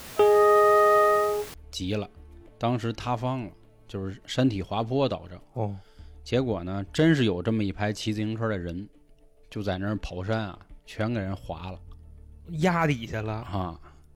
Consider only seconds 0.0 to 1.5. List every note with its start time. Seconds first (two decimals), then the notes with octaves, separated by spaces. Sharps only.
0.19 G#4 D#5